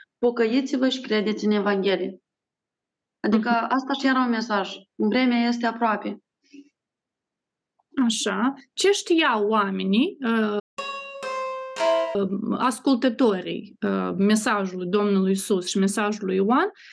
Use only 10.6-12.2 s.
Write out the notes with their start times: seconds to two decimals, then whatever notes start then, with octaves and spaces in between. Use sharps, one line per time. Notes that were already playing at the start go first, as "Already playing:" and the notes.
10.78 C#5
11.23 C5
11.76 E4 A#4 C5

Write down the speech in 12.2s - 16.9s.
ascultătorii mesajului Domnului Isus și mesajului Ioan